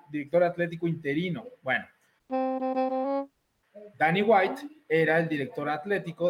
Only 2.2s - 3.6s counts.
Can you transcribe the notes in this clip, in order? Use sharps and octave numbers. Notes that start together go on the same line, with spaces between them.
C4
C4
C4
C4
C#4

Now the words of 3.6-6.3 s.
Danny White era el director atlético